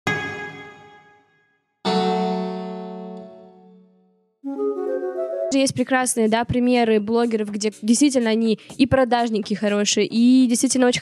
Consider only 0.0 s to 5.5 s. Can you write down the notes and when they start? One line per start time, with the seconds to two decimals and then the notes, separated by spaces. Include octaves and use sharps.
0.07 G#4
1.85 F#3 A3
4.44 C#4
4.57 G#4
4.75 F#4
4.88 C5
5.01 F#4
5.17 E5
5.31 C#5